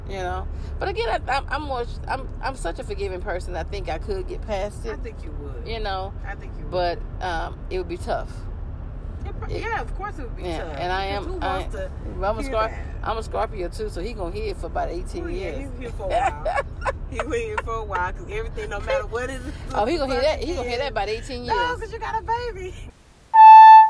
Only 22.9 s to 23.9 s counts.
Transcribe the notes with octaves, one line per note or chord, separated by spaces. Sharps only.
A5